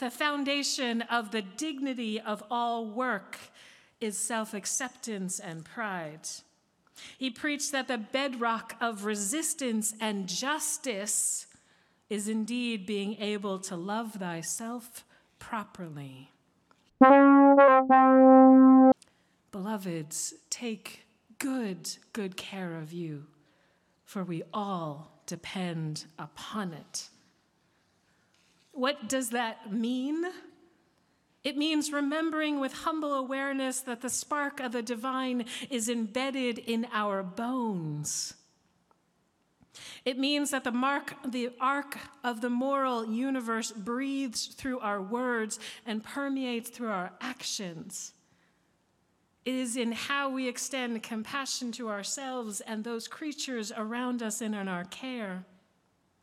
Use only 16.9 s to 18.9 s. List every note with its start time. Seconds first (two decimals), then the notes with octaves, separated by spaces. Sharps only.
17.01 C4
17.10 C#4
17.57 C#4
17.68 C4
17.89 C4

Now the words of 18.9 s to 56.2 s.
Beloveds, take good, good care of you, for we all depend upon it. What does that mean? It means remembering with humble awareness that the spark of the divine is embedded in our bones. It means that the mark, the arc of the moral universe breathes through our words and permeates through our actions. It is in how we extend compassion to ourselves and those creatures around us and in our care.